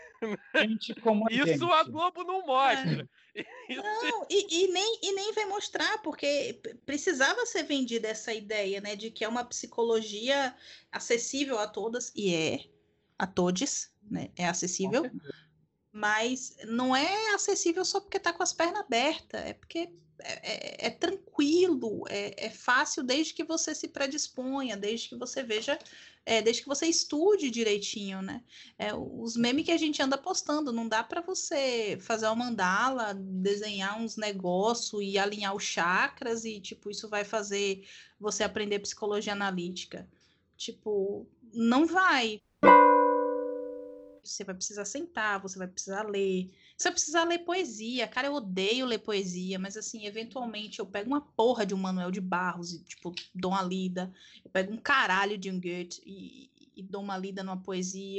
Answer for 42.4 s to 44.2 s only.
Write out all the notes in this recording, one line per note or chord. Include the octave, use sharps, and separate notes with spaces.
D4 B4 C5 B5